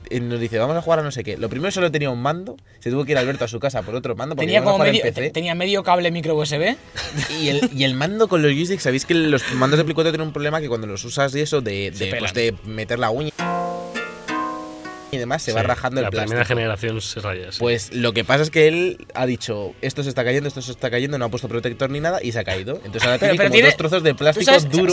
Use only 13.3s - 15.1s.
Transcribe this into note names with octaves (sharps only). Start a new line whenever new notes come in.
F3 A#3 C#4 B4 E5 A#5
A4 D5 D#5 F5 A5
B3 D#4 A4 C5 E5 A5
F#4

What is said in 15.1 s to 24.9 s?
y demás, se va rajando La el plástico. primera generación se raya. sí. Pues lo que pasa es que él ha dicho, esto se está cayendo, esto se está cayendo, no ha puesto protector ni nada y se ha caído. Entonces ahora Pero- tiene pero como tiene- dos trozos de ¿Tú plástico sabes, duro.